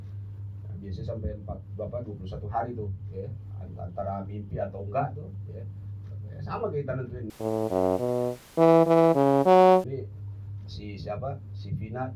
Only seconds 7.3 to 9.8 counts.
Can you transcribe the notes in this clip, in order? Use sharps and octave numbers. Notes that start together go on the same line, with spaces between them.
A2
F#2
B2
E3
E3
C#3
F#3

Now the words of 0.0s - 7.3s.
biasanya sampai 4 berapa? 21 hari tuh ya. Antara mimpi atau enggak tuh ya, sama kita nentuin